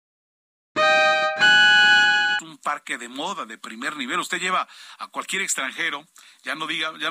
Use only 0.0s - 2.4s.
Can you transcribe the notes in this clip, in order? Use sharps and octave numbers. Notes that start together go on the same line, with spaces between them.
D#5 G5
G#5 F#6